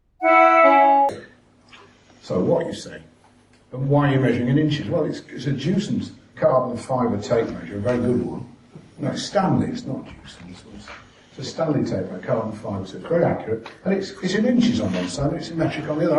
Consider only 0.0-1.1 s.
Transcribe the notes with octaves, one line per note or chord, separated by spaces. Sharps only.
E4 E5 F#5
C#4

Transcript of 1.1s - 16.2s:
So what you say? And why are you measuring in inches? Well, it's, it's a Jewson's carbon fibre tape measure, a very good one. No, Stanley, it's not Jewson's. It's a Stanley tape measure, carbon fibre, so it's very accurate. And it's, it's in inches on one side, and it's in metric on the other.